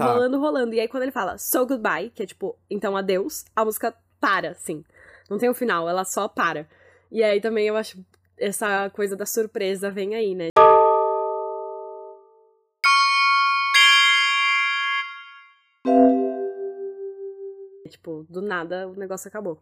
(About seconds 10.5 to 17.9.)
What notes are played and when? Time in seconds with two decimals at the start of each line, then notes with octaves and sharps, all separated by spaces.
10.56 G4 A4 D#5 A5 D6 D#6
12.84 C#6 F6 C#7
13.74 G#6 C7 D7 F7 G7
15.85 C4 G4 B4 E5 F5
16.09 G4